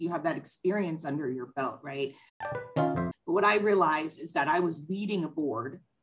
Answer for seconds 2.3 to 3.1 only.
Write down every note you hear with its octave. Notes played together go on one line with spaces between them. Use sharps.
D5 G5 A5
B4
D#3 C#4 D#4 F4
F2 C5 E5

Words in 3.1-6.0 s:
But what i realized is that i was leading a board.